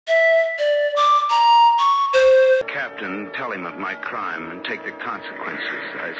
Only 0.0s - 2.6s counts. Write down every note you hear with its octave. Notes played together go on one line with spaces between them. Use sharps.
E5
D5
D6
A#5
C#6
C5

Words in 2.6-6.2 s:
captain and tell him of my crime and take the consequences I